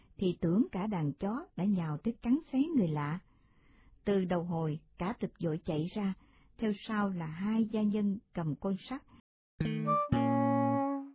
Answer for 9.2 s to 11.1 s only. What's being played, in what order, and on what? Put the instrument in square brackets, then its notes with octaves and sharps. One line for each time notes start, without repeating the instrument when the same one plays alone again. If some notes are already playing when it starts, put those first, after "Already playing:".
[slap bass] D#3 A3
[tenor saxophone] D5
[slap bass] A#2 A#3 [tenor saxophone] C#4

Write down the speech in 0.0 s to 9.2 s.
thì tưởng cả đàn chó đã nhào tới cắn xé người lạ. Từ đầu hồi, cả tịch dội chạy ra, theo sau là hai gia nhân cầm côn sắt,